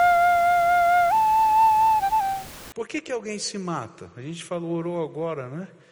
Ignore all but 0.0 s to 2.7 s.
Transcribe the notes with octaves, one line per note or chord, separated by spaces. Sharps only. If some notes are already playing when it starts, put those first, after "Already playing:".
Already playing: F5
A5
G5
A5
G5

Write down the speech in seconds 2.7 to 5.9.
Por que, que alguém se mata? A gente falou, orou agora, né?